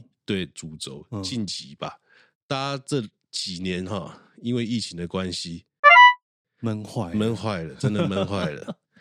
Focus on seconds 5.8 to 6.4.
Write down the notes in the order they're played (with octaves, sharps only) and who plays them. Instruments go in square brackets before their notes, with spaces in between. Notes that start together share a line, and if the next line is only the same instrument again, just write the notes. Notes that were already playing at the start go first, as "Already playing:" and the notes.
[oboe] D5
F5
B5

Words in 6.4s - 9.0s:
闷坏，闷坏了，真的闷坏了。